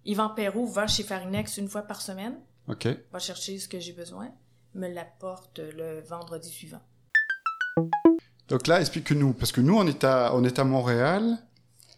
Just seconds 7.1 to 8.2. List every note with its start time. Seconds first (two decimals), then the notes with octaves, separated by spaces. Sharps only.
7.15 A6
7.30 G6
7.46 E6
7.61 F#6
7.77 E3
7.93 G#5
8.05 E4